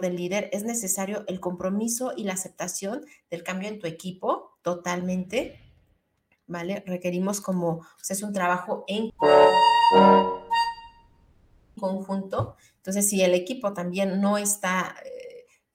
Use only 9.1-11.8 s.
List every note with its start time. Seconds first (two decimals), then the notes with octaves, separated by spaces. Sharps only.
9.21 D2 D3 F#3 A#5
9.92 F#2 D#3 G3
10.51 A#5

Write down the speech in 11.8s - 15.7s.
conjunto. Entonces, si el equipo también no está eh,